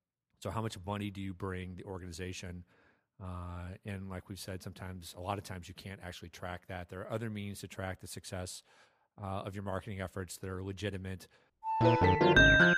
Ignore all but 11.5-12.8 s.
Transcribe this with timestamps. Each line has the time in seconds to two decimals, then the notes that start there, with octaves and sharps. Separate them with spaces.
11.64 A5
11.81 A#2 E4 B4
12.01 F#2 D#3 A4 B6
12.21 G1 D#3 F#3 F4
12.36 G#1 C#3 D#5 G6
12.60 F3 F6 F#6 G#6